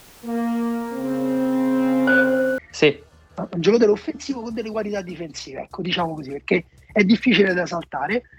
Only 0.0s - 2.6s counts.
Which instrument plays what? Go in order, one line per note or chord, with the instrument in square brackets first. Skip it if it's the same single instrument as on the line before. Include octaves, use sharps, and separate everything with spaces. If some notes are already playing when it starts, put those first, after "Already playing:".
[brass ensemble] A#3
C#3 C4
[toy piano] C5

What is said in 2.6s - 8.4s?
Sì. Un giocatore offensivo con delle qualità difensive, ecco, diciamo così, perché è difficile da saltare,